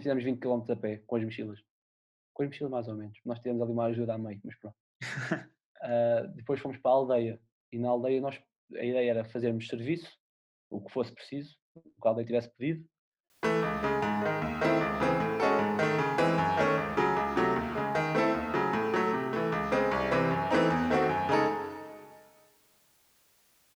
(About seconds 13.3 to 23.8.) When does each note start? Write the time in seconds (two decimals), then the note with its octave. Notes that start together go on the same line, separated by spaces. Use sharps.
13.43 E3 A3
13.62 C#2
13.83 C#3 G#3
14.02 G#2
14.22 D#3 G#3
14.42 D#2
14.61 D#3 A3 C4 E4
14.81 C#2
15.00 C#3 E3 C4
15.20 A2
15.40 G#3 C#4 F#4 A4
15.59 G#2
15.79 D#3 A3
15.98 C#3
16.18 E3 G#3 C4
16.38 F#2
16.57 D#3 A3 C#4
16.77 C#2
16.97 C#3 F#3
17.16 C#2
17.36 C3 F#3 A3
17.56 D#2
17.75 C#3 G#3
17.95 D#3
18.15 A3 C4 E4 A4
18.34 D#2
18.54 C#3 F#3
18.73 A2
18.94 F#3 A3
19.13 C3
19.33 E3 A3
19.52 C#2
19.72 C#3 G#3 C4
19.91 C2
20.11 C3 E3 C4
20.31 F#2
20.51 E3 A3 C4 D#4
20.70 E2
20.90 D#3 A3 C4 F#4
21.09 F#2
21.29 C#3 G#3 D#4 A4